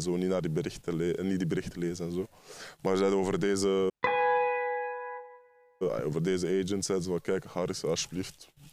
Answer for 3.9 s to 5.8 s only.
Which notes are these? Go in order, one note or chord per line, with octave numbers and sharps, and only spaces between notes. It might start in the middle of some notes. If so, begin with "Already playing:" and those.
B4 G#5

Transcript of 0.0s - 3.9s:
zo, niet, naar die berichten, niet die berichten lezen en zo. Maar zei over deze,